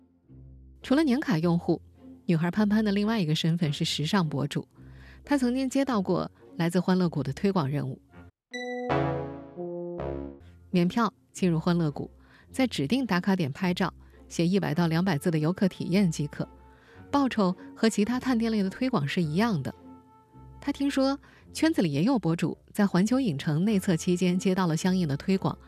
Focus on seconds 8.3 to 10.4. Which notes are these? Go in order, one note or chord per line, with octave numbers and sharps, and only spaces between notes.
B3 B6
E2 C#3 E3
F3
C#2